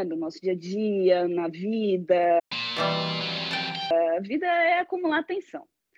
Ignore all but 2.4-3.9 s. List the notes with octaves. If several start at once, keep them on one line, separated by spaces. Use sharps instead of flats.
A#2
B2 E3 G3
F2 F#3
G5 A5
G5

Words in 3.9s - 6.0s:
A vida é acumular tensão.